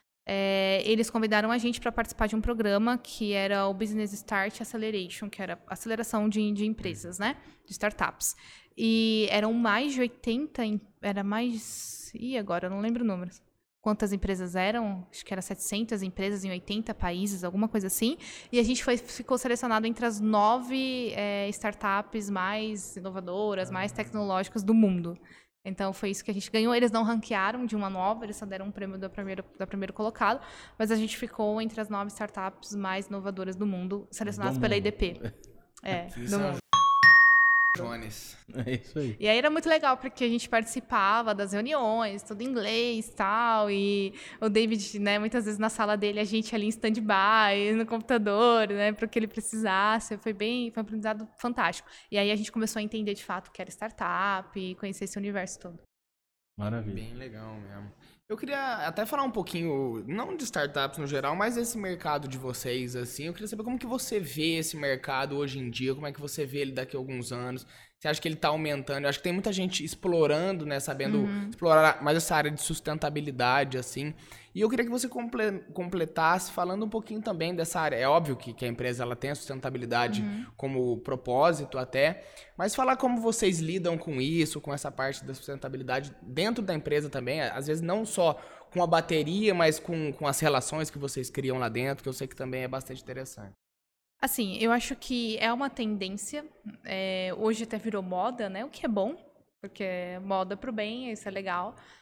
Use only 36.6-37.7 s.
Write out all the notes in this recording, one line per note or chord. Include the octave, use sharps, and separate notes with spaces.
C#6
A#6